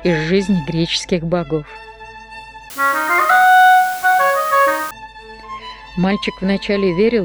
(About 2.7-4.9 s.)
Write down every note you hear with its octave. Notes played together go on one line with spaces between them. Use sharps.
C#4
D#4
F4
D#5
F#5
F#5
C#5
D#5
C#5
D#4